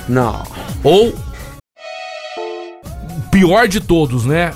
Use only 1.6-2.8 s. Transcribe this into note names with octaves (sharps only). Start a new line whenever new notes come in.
D#5 E5 F#5
F4 A4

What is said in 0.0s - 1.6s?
Não. Ou